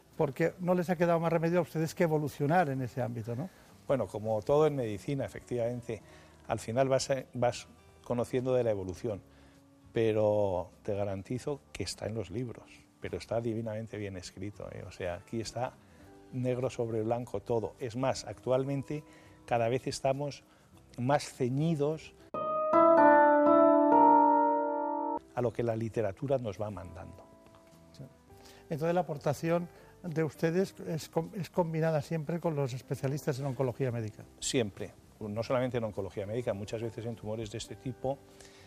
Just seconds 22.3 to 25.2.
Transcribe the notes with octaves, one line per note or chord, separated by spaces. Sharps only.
D#5
E4
D4
E4
A#4